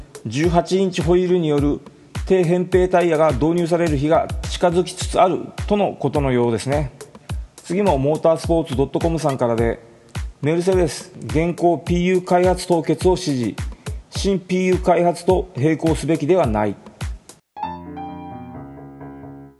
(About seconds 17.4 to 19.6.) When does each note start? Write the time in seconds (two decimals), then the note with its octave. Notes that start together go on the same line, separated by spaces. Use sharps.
17.57 G#5
17.63 F2 A5
17.86 D3
17.97 G5
18.08 F2
18.31 B2
18.54 C#2
18.77 C#2
19.00 C#2
19.23 C#2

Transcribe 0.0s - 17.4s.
18インチホイールによる 低扁平タイヤが導入される日が近づきつつあるとのことのようですね。次もモータースポーツ .com さんからで メルセデス現行 PU 開発凍結を指示 新 PU 開発と並行すべきではない。